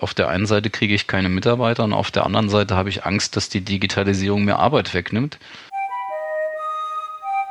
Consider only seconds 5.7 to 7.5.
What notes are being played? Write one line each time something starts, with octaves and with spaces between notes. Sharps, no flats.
G5
B5
D#5
D#6
G5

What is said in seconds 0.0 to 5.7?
Auf der einen Seite kriege ich keine Mitarbeiter und auf der anderen Seite habe ich Angst, dass die Digitalisierung mir Arbeit wegnimmt.